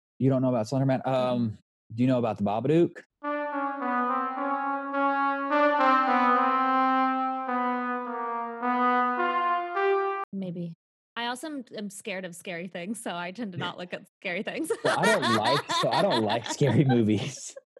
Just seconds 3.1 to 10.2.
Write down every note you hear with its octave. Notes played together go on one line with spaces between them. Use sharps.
D4
C#4
B3
C4
C#4
C#4
D4
C4
B3
C4
B3
A#3
B3
F4
G4